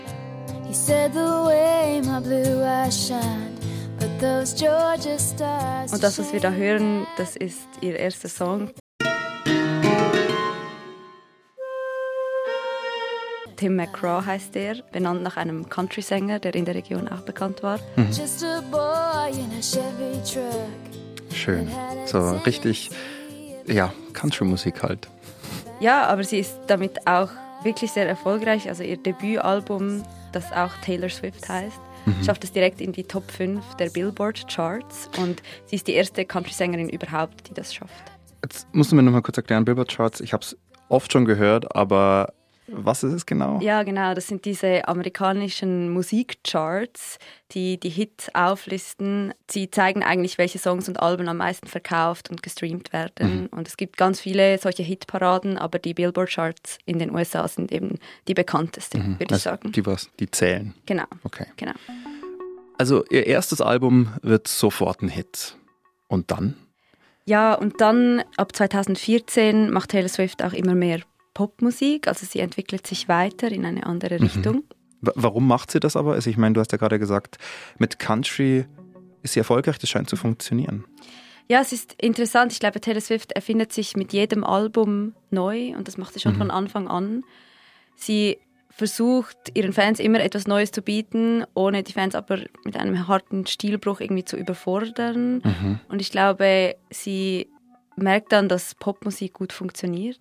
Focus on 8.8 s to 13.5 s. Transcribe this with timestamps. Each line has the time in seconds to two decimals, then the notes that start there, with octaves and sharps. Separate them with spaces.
9.00 A#4 E5
9.46 D#3 D#4 F#4
9.83 F3 G#3 G4
9.98 A4
10.13 F#4 C#5
10.29 C6
11.58 C5
12.46 A#4